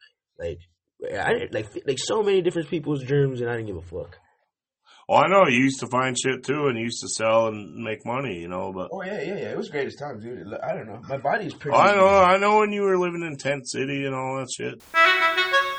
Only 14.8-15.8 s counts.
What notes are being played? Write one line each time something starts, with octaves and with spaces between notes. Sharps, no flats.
E4
F#4
E4
F#4
C#5